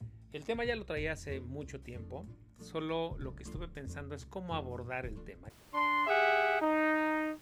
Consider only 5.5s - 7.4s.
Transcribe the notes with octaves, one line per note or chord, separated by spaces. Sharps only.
D4 C6
G4 G#4 E5 F#5
D#4